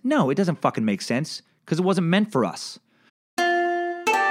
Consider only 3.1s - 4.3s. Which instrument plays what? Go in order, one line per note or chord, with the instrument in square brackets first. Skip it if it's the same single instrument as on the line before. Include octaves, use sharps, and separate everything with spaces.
[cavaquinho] F4
A4
[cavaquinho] G4 [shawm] D5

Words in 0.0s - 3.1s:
No, it doesn't fucking make sense because it wasn't meant for us.